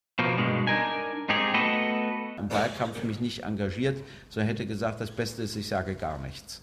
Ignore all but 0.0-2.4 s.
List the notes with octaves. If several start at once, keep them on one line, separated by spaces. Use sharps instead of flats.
B2 F3 A#3
G2 B2 G#3
D4 D#4 A#4 G#5
G#2 C4 D#4 G4 G#4
A3 B3 F#4 A4 B4 D#5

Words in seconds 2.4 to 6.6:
im Wahlkampf mich nicht engagiert, so hätte gesagt, das Beste ist, ich sage gar nichts.